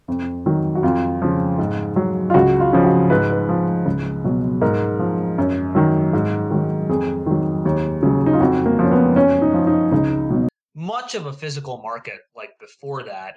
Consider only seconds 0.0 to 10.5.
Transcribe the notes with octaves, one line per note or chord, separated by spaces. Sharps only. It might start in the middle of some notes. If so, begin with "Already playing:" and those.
F2
D#3 F#3
F#4
F2 F4
C#3 F3
G#2
F#3
F4
C#2 F#4
F4
C#3 F3
F#4
G#2 B4
B4
F3
C#2
B2 F#3
G#2 A#4
F3
F#2
D#3 F#3
G#2
D#3 F#3
F2 G#4
D#3 F#3
D#2
C#3 F#3
D#4
F4
F2 F#4
A#3
F3
C#4
B3
F#2 C#4
D#4
F3
D#4
C#2 D#4
B2 F#3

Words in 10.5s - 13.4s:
much of a physical market like before that.